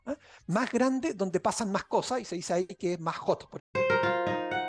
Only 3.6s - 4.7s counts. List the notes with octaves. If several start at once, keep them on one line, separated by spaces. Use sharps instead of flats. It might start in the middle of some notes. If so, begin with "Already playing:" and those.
C5
A#4
F4
D#4
F#5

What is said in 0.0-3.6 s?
¿eh? Más grandes, donde pasan más cosas, y se dice ahí que es más hot, por